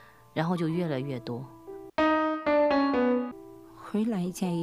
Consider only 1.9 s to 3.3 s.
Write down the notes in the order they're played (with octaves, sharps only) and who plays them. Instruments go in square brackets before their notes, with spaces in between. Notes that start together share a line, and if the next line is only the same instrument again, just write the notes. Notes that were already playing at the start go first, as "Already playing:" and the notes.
[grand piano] D#4
D4
C#4
B3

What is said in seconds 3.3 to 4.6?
回来再